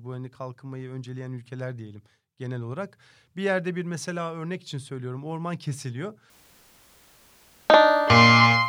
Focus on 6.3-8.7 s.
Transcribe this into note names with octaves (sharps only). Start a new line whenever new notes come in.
D4 D#4
A#2 C6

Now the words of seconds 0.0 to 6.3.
Bu hani kalkınmayı önceleyen ülkeler diyelim genel olarak. Bir yerde bir mesela örnek için söylüyorum orman kesiliyor.